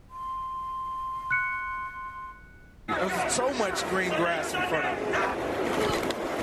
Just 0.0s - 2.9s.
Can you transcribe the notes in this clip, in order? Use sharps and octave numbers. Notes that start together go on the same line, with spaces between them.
C6
F#6 C#7